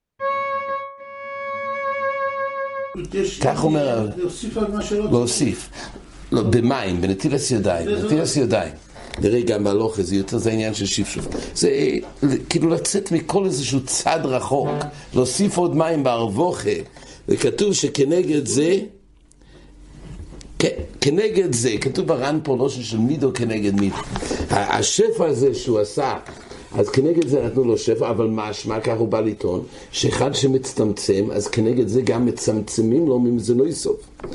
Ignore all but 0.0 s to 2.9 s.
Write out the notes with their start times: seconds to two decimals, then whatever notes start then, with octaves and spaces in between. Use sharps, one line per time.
0.22 C#5
1.02 C#5